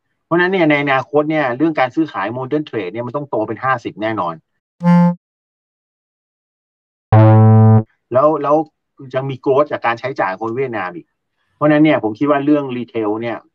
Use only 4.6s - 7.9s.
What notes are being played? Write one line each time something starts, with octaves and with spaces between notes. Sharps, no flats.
F3
A2